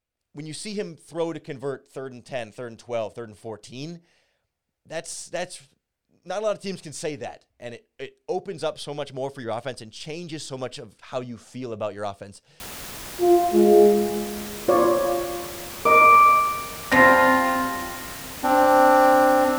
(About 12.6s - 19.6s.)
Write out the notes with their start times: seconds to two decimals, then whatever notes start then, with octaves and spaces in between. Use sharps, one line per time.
13.20 F4
13.54 G#3
14.68 F4 C#5 D5
15.85 A#4 D#5 D6
16.92 F3 G3 C4 F4 A#6
18.43 C4 D4